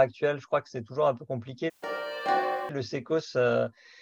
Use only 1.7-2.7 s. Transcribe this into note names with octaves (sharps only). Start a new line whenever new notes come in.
A#4 C5 D5
C4 F#4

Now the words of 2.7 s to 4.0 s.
Le SECOS euh,